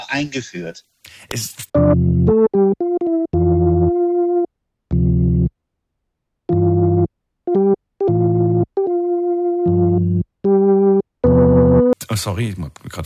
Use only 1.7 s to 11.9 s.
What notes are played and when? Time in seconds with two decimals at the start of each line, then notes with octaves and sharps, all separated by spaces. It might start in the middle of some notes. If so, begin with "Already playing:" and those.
1.75 E2 C3 F3 D4 D5
2.27 A3 A4
2.54 G3 G4
2.81 F4
3.01 F4
3.07 E4
3.33 F2 E3 F4
4.91 D2 C3 F3
6.49 G2 E3 F4
7.47 F4
7.55 G3 G4
8.00 G4
8.08 A2 E3 F4
8.77 G4
8.87 F4
9.66 G2 F3
10.44 G3 G4
11.24 E2 C3 F3 B3 B4